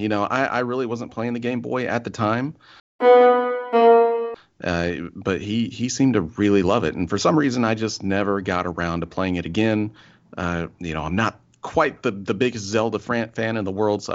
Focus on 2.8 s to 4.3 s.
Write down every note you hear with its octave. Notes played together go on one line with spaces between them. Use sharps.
B3
A#3